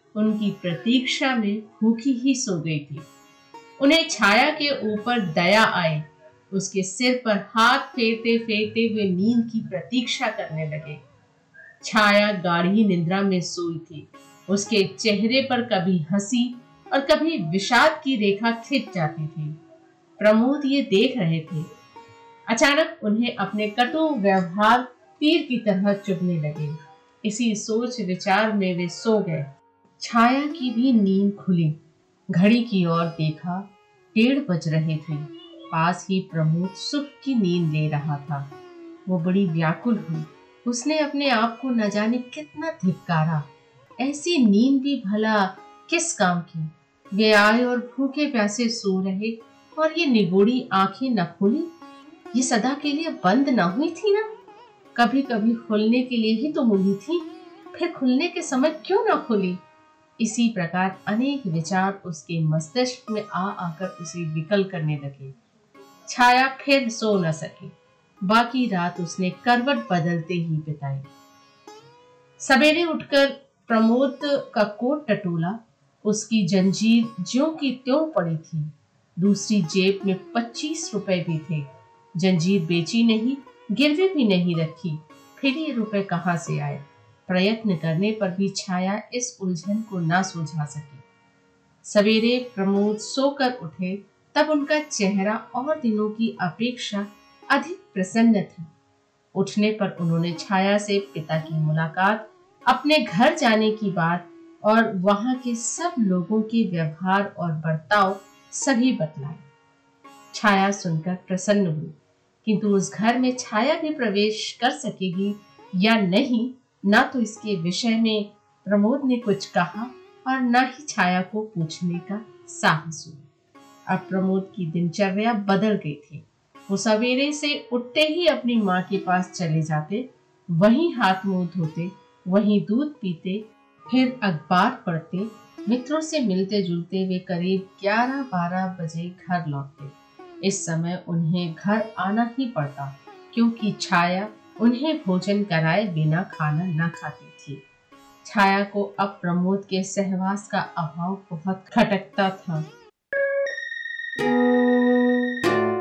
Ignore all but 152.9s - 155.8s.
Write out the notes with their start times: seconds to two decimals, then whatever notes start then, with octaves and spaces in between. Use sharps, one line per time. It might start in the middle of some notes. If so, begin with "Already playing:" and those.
153.13 C#5
153.47 A#6
154.19 B3 G#4 A#4
155.44 A2 F4 F#4 D5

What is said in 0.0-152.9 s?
उनकी प्रतीक्षा में भूखी ही सो गई थी। उन्हें छाया के ऊपर दया आई। उसके सिर पर हाथ फेरते फेरते वे नींद की प्रतीक्षा करने लगे। छाया गाढ़ी निद्रा में सोई थी। उसके चेहरे पर कभी हँसी और कभी विषाद की रेखा खिंच जाती थी। प्रमोद ये देख रहे थे। अचानक उन्हें अपने कटु व्यवहार तीर की तरह चुभने लगे। इसी सोच विचार में वे सो गए। छाया की भी नींद खुली। घड़ी की ओर देखा, डेढ़ बज रहे थे। पास ही प्रमोद सुख की नींद ले रहा था। वो बड़ी व्याकुल हुई। उसने अपने आप को न जाने कितना धिक्कारा। ऐसी नींद भी भला किस काम की? वे आए और भूखे प्यासे सो रहे और ये निगोड़ी आँखें न खुली? ये सदा के लिए बंद न हुई थी ना? कभी कभी खुलने के लिए ही तो मुड़ी थी। फिर खुलने के समय क्यों न खुली? इसी प्रकार अनेक विचार उसके मस्तिष्क में आ आकर उसे विकल करने लगे। छाया फिर सो न सकी। बाकी रात उसने करवट बदलते ही बिताई। सवेरे उठकर प्रमोद का कोट टटोला, उसकी जंजीर ज्यो की त्यों पड़ी थी। दूसरी जेब में पच्चीस रुपए भी थे। जंजीर बेची नहीं, गिरवी भी नहीं रखी, फिर ये रुपए कहाँ से आए? प्रयत्न करने पर भी छाया इस उलझन को ना सुलझा सकी। सवेरे प्रमोद सोकर उठे तब उनका चेहरा और दिनों की अपेक्षा अधिक प्रसन्न था। उठने पर उन्होंने छाया से पिता की मुलाकात, अपने घर जाने की बात और वहाँ के सब लोगों के व्यवहार और बर्ताव सभी बतलाए। छाया सुनकर प्रसन्न हुई, किंतु उस घर में छाया भी प्रवेश कर सकेगी या नहीं, ना तो इसके विषय में प्रमोद ने कुछ कहा और न ही छाया को पूछने का साहस हुआ। अब प्रमोद की दिनचर्या बदल गई थी। वो सवेरे से उठते ही अपनी माँ के पास चले जाते, वहीं हाथ मुँह धोते, वहीं दूध पीते, फिर अखबार पढ़ते, मित्रों से मिलते जुलते वे करीब 11-12 बजे घर लौटते। इस समय उन्हें घर आना ही पड़ता, क्योंकि छाया उन्हें भोजन कराए बिना खाना न खाती थी। छाया को अब प्रमोद के सहवास का अभाव बहुत खटकता था।